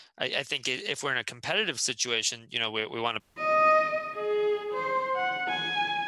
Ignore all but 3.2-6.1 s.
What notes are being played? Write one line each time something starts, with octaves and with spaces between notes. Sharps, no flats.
D#5
G#4
C5
F#5
G#5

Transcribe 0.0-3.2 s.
I, I, think if we're in a competitive situation, you know, we, we want to